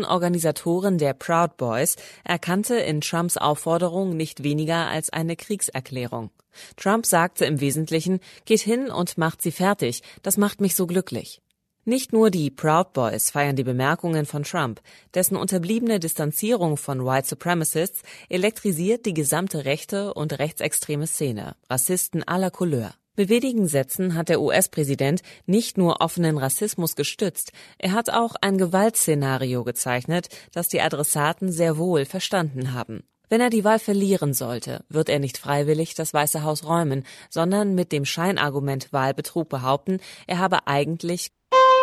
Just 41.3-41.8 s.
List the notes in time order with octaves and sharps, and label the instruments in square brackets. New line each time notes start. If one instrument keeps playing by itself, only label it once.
[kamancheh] C5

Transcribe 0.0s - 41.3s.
Organisatoren der Proud Boys erkannte in Trumps Aufforderung nicht weniger als eine Kriegserklärung. Trump sagte im Wesentlichen, geht hin und macht sie fertig, das macht mich so glücklich. Nicht nur die Proud Boys feiern die Bemerkungen von Trump, dessen unterbliebene Distanzierung von White Supremacists elektrisiert die gesamte rechte und rechtsextreme Szene, Rassisten aller Couleur. Mit wenigen Sätzen hat der US-Präsident nicht nur offenen Rassismus gestützt, er hat auch ein Gewaltszenario gezeichnet, das die Adressaten sehr wohl verstanden haben. Wenn er die Wahl verlieren sollte, wird er nicht freiwillig das Weiße Haus räumen, sondern mit dem Scheinargument Wahlbetrug behaupten, er habe eigentlich